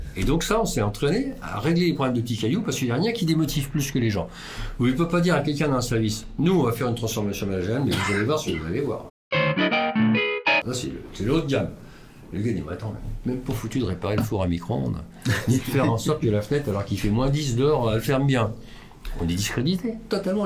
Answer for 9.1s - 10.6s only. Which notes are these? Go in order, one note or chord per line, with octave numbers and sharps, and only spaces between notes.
D2 A#2 D#3 C5 C#5
F#3 D4 E4 A4 D#5
A#3 A#4 D#5 F#5 G5
A#2 D3 A3
G#4 B4
D#4 C#5 D5 E5 G#5 A#5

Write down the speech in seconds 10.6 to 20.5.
Là, c'est le, haut de gamme. Le gars dit, mais attends, même pas foutu de réparer le four à micro-ondes, ni de faire en sorte que la fenêtre, alors qu'il fait moins 10 dehors, elle ferme bien. On est discrédité, totalement.